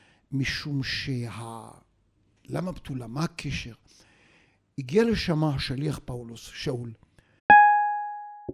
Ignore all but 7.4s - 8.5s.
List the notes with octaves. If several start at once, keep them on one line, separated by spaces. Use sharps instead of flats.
G#5